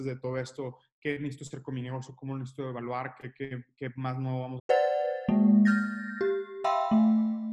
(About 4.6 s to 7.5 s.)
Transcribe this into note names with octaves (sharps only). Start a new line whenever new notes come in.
B4 C5 D5 F#5 A6
G#3 A#3
F6 G6 A6 A#6
G4
E5 F5 G5 B5 C6 E6
A3